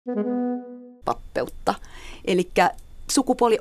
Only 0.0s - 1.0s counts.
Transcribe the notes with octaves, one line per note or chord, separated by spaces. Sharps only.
B3
G#3
B3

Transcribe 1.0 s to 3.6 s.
pappeutta. Eli sukupuoli